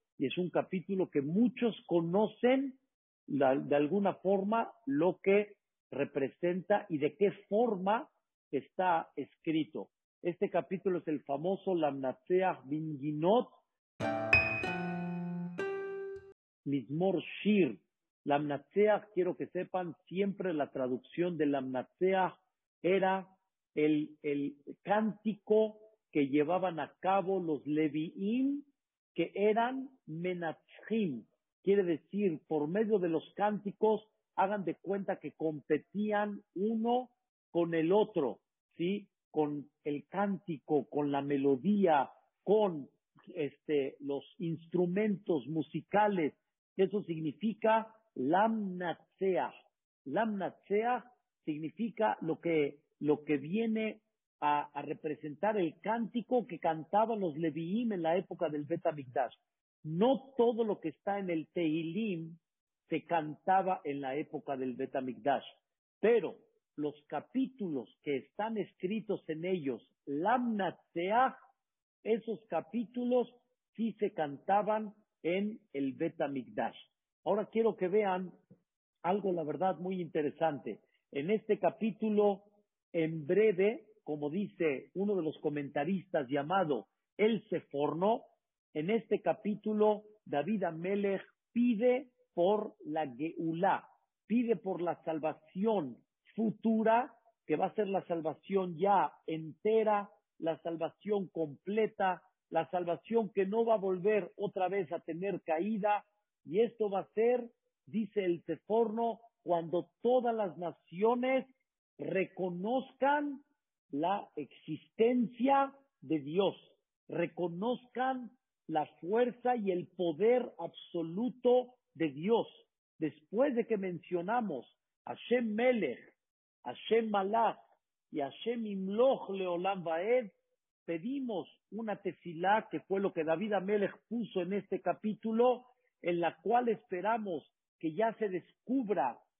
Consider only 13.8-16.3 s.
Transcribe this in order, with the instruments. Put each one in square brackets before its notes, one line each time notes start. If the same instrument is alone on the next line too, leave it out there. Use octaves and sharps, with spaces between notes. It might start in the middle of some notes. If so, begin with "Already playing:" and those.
[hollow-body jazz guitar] A2 D4 G5
[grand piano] D#7
[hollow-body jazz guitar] F3 F#4
G4